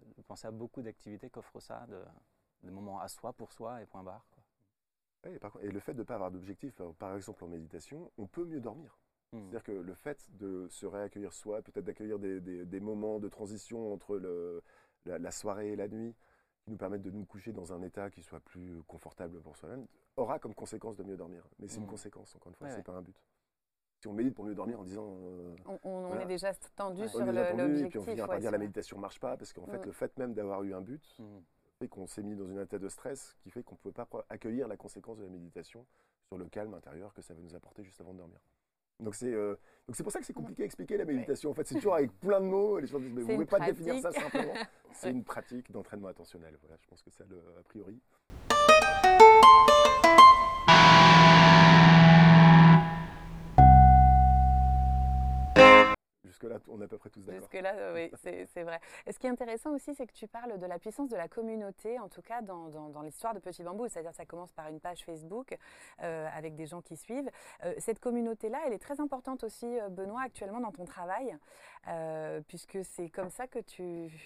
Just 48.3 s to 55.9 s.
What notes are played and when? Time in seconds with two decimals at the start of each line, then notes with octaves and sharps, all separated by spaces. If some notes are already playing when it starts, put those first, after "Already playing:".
48.50 D5
48.69 D#5
48.82 G5
49.04 F#4
49.20 A4
49.43 C6
49.68 D5
49.85 C5
50.04 E4
50.18 C6
50.68 E3 F#3
53.58 C2 F#5
55.56 G#2 C4